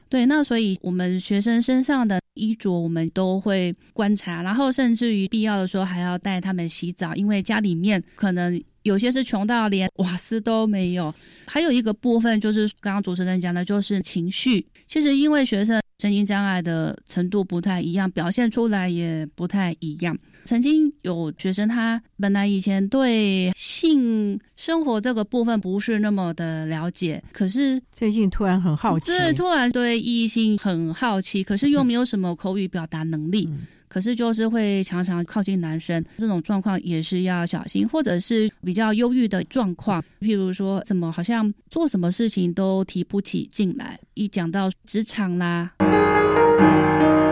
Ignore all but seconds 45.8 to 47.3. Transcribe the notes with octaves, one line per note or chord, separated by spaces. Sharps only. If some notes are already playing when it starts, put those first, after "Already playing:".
Already playing: G#1 F#2 D#3
G#4
G#4
A#4
G#1 F#2 D#3
D#4